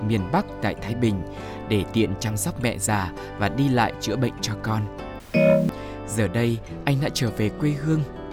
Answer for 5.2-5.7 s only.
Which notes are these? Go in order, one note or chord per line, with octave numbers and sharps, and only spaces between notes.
E3 G3 A#3 C#5 D#5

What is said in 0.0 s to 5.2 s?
miền Bắc tại Thái Bình để tiện chăm sóc mẹ già và đi lại chữa bệnh cho con.